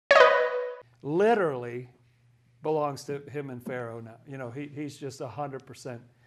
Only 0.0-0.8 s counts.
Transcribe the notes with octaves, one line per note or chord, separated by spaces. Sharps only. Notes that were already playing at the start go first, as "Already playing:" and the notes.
B4 C#5 D#5